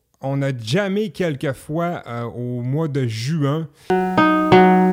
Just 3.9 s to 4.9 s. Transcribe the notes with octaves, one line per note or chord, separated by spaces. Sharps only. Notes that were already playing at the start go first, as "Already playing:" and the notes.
Already playing: F#3
D#4
F#3